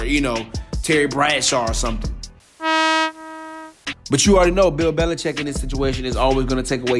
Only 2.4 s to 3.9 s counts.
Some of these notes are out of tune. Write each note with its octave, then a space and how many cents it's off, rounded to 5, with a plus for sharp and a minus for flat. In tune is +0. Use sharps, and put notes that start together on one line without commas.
D#4 +40
D#4 +35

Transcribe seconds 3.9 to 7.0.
But you already know Bill Belichick in this situation is always going to take away